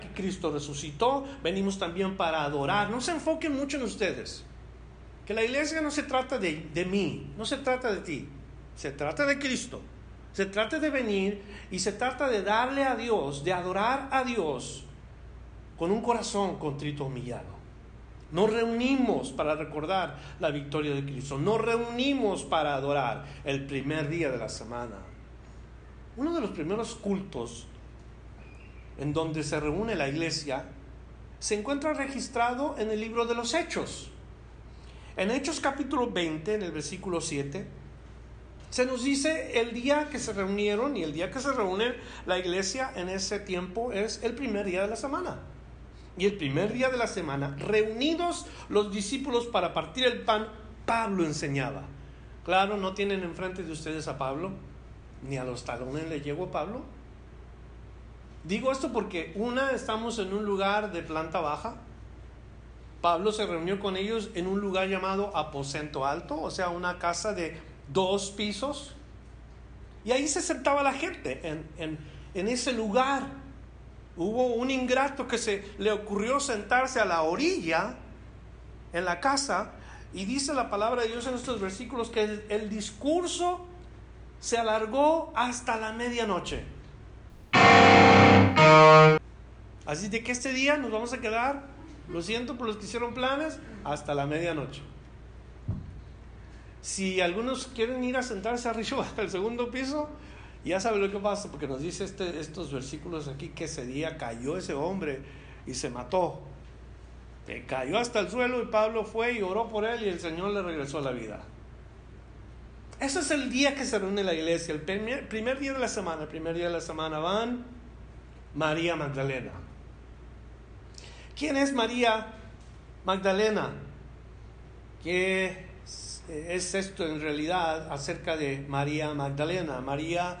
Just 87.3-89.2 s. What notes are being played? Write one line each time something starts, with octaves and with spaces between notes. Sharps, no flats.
G2 A#3 C4 F#4
D#3 D#4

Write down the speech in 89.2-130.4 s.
Así de que este día nos vamos a quedar, lo siento por los que hicieron planes, hasta la medianoche. Si algunos quieren ir a sentarse arriba al segundo piso, ya saben lo que pasa, porque nos dice este, estos versículos aquí que ese día cayó ese hombre y se mató. cayó hasta el suelo y Pablo fue y oró por él y el Señor le regresó a la vida. Ese es el día que se reúne la iglesia, el primer, día de la semana. El primer día de la semana van María Magdalena. ¿Quién es María Magdalena? ¿Qué es esto en realidad acerca de María Magdalena? María,